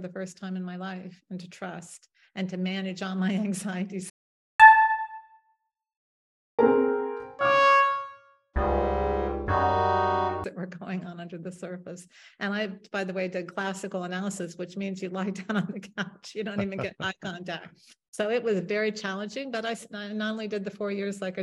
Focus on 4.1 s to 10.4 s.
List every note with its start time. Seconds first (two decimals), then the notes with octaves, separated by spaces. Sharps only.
4.60 A5
6.59 C4 G#4 A#4
7.41 C#5 D6 F6
8.56 C#2 G#2 G3
9.48 F#2 G3 D#4 F#4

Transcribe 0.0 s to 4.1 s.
the first time in my life and to trust and to manage all my anxieties